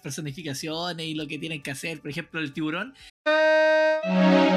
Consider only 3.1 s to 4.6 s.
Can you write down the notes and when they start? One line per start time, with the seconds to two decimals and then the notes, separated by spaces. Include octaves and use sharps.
3.27 D#4
4.02 F#3 C#4 D#4 E5